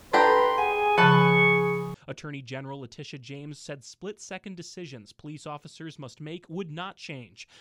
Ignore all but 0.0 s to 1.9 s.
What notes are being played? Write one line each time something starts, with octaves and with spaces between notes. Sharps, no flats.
D4 G4 A4 B4 A#5 C6
G#4 F#5 G#5
C#3 F3 B4 A5 C#6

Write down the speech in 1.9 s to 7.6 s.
Attorney General Letitia James said split second decisions police officers must make would not change.